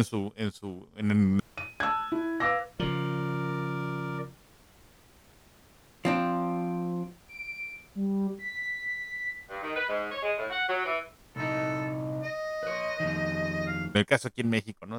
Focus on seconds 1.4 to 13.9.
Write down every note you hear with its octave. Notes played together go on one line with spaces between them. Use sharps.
D#7
A5 E6 F#6 G#6
E4
B4 F5 D6 E6 A#6
C#3 F3 A#4 D5
F3 C4 D4
D7
G3
B6
G2
D#3
B4
G#2
C#5
G#3
A2
F#5
F#3
E3
C2 D#4 A4
D#5
B4 C#5
F2 D#3
F5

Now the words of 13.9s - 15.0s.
el caso aquí en México, ¿no?